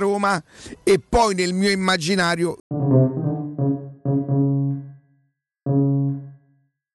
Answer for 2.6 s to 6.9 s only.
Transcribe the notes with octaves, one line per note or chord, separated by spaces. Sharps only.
D3
C#3
C3
D#3
D3
C#3
C#3
C#3
C#3